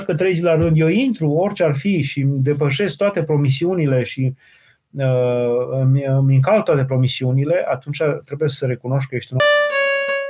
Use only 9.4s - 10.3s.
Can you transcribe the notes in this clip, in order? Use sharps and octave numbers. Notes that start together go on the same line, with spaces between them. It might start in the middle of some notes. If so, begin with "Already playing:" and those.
Already playing: D5
C#5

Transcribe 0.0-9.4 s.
că trei zile la rând eu intru, orice ar fi, și îmi depășesc toate promisiunile și uh, îmi, îmi încalc toate promisiunile, atunci trebuie să recunoști că ești un